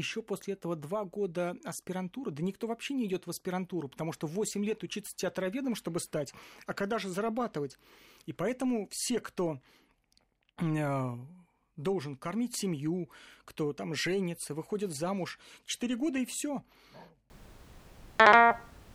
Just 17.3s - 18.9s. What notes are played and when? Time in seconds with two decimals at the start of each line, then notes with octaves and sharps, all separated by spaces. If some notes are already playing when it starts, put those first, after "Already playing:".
18.20 A3
18.26 G#3
18.33 A#3